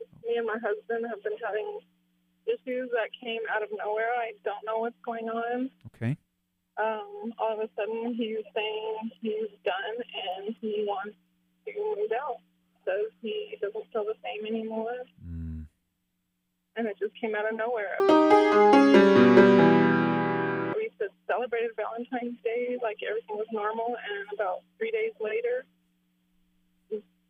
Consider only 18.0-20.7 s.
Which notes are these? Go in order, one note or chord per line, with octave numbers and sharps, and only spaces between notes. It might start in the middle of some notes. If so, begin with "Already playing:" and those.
Already playing: G4
D#4
G#4
G#3
C#4
G3
B2
G3
E3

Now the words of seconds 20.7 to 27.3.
We just celebrated Valentine's Day like everything was normal, and about three days later,